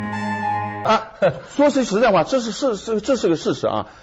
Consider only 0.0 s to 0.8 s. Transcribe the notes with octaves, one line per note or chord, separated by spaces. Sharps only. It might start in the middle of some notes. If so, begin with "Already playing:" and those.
Already playing: G#2 G#3
A5
G#2 G#3 G#5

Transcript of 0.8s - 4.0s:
啊，说句实在话，这是事是这是个事实啊。